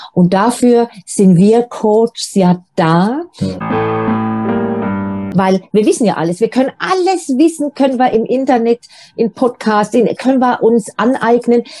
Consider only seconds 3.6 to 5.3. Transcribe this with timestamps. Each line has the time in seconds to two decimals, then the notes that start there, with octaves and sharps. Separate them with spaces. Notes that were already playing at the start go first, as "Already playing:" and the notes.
Already playing: A1
3.70 A2 A3
4.08 A2
4.45 G3 A#3
4.82 G2